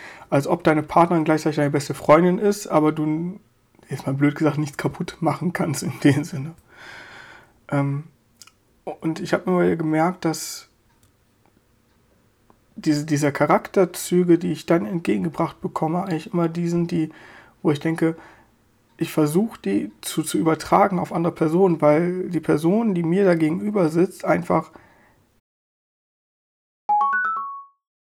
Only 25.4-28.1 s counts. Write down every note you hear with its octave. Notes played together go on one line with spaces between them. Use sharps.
G#5
C#6
F#6
E6
C#6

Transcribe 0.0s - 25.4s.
als ob deine Partnerin gleichzeitig deine beste Freundin ist, aber du, jetzt mal blöd gesagt, nichts kaputt machen kannst in dem Sinne. Ähm, und ich habe mir gemerkt, dass diese, dieser Charakterzüge, die ich dann entgegengebracht bekomme, eigentlich immer die sind, die, wo ich denke, ich versuche die zu, zu übertragen auf andere Personen, weil die Person, die mir da gegenüber sitzt, einfach